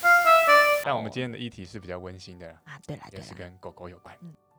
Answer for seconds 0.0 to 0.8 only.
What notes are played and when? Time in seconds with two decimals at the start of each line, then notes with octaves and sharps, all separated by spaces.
0.04 F5
0.26 E5
0.48 D5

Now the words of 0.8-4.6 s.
但我们今天的议题是比较温馨的啦，啊，对啦对啦，也是跟狗狗有关。